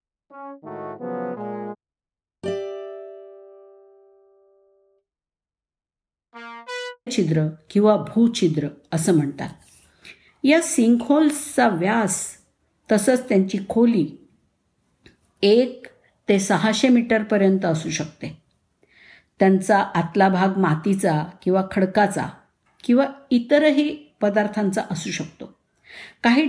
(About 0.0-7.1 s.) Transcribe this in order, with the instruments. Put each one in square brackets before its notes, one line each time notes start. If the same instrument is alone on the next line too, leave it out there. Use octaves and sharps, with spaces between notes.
[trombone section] C#4
A2 D#3 G#3 A3 D#4 F#4
C#3 F3 F#3 B3
A#2 G#3
[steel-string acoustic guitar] G4 D5 E5
[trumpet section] A#3
B4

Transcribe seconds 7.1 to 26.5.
छिद्र किंवा भूछिद्र असं म्हणतात. या सिंक होल्सचा व्यास तसंच त्यांची खोली एक ते सहाशे मीटरपर्यंत असू शकते. त्यांचा आतला भाग मातीचा किंवा खडकाचा किंवा इतरही पदार्थांचा असू शकतो. काही